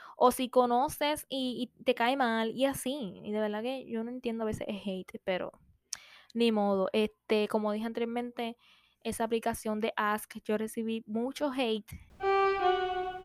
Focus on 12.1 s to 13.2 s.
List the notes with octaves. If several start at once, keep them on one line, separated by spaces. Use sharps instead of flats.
G4
F#4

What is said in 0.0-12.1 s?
o si conoces y, te cae mal, y así. Y de verdad que yo no entiendo a veces el hate, pero ni modo. Este, como dije anteriormente, esa aplicación de Ask, yo recibí mucho hate